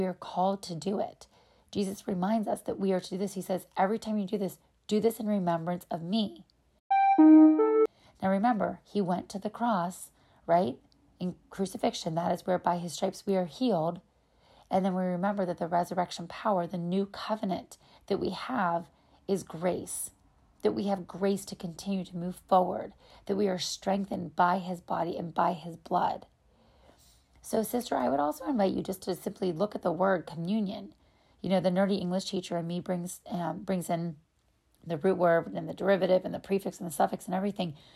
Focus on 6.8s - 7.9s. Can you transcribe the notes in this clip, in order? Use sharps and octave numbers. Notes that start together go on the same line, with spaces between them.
G5
D#4
A4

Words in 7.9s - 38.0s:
Now remember, he went to the cross, right? In crucifixion, that is where by his stripes we are healed. And then we remember that the resurrection power, the new covenant that we have, is grace. That we have grace to continue to move forward, that we are strengthened by his body and by his blood. So, sister, I would also invite you just to simply look at the word communion. You know, the nerdy English teacher in me brings um, brings in the root word and the derivative and the prefix and the suffix and everything.